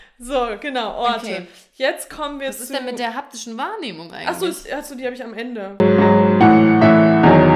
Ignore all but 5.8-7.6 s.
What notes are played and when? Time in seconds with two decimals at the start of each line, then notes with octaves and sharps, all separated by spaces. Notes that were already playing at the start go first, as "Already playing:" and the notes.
Already playing: G#2 F#3
5.98 G#2 F#3
6.40 A2 E3 F#5
6.81 A2 E3 E5
7.23 E2 D#3 F#3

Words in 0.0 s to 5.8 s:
So, genau, Orte. Okay. Jetzt kommen wir was zu... ist denn mit der haptischen Wahrnehmung eigentlich? Achso, achso, die habe ich am Ende.